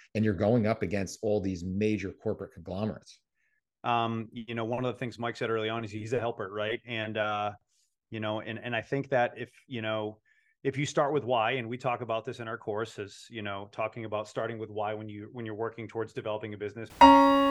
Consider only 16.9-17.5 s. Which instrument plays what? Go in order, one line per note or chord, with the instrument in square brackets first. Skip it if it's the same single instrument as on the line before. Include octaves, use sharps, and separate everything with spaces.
[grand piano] C#4 A#5